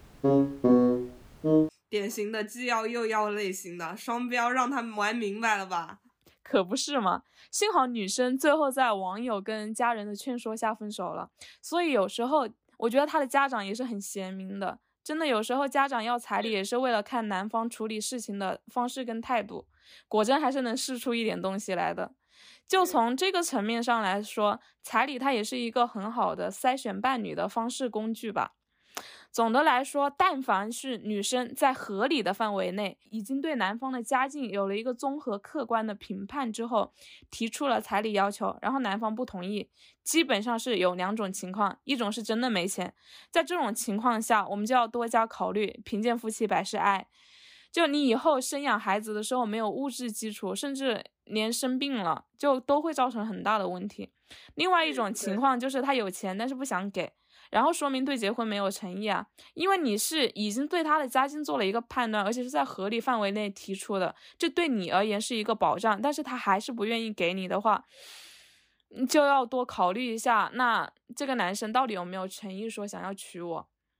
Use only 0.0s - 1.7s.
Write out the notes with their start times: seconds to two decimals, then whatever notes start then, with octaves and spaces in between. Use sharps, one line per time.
0.24 C#3
0.64 B2
1.44 D#3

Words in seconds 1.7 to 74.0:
典型的既要又要类型的双标，让他们玩明白了吧？可不是嘛！幸好女生最后在网友跟家人的劝说下分手了。所以有时候我觉得他的家长也是很贤明的，真的有时候家长要彩礼也是为了看男方处理事情的方式跟态度，果真还是能试出一点东西来的。就从这个层面上来说，彩礼它也是一个很好的筛选伴侣的方式工具吧。总的来说，但凡是女生在合理的范围内，已经对男方的家境有了一个综合客观的评判之后，提出了彩礼要求，然后男方不同意，基本上是有两种情况：一种是真的没钱，在这种情况下，我们就要多加考虑，贫贱夫妻百事哀。就你以后生养孩子的时候没有物质基础，甚至连生病了，就都会造成很大的问题。另外一种情况就是他有钱，但是不想给。然后说明对结婚没有诚意啊，因为你是已经对他的家境做了一个判断，而且是在合理范围内提出的，这对你而言是一个保障。但是他还是不愿意给你的话，就要多考虑一下，那这个男生到底有没有诚意说想要娶我？